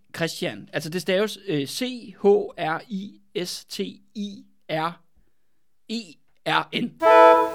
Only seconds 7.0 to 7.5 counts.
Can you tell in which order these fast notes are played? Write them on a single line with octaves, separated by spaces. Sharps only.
E4 A4 B4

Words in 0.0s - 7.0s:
Christian. Altså det staves øh, C-H-R-I-S-T-I-R-E-R-N.